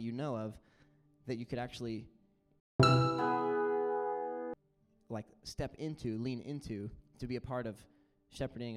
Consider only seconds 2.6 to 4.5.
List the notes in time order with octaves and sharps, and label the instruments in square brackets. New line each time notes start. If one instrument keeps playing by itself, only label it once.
[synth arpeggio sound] C3 E6 [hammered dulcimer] E3
[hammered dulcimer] B3 G#4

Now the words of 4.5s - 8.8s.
like step into, lean into to be a part of shepherding,